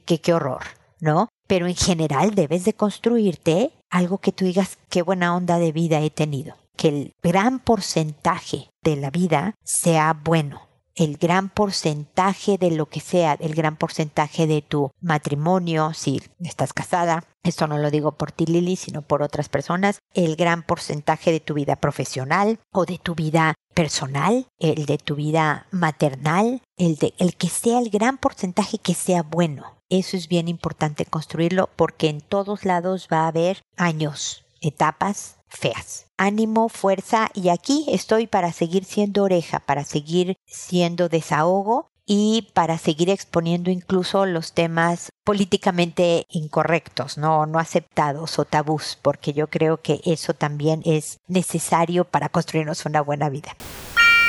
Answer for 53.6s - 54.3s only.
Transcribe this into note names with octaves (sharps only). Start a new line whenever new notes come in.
F6 A#6 D7 F7